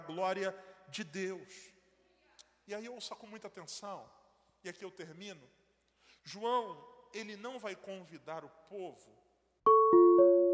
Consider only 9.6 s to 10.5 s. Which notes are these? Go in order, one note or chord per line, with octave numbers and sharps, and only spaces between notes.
A4 C#6
F4
C#5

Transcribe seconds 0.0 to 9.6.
glória de Deus. E aí ouça com muita atenção, e aqui eu termino. João, ele não vai convidar o povo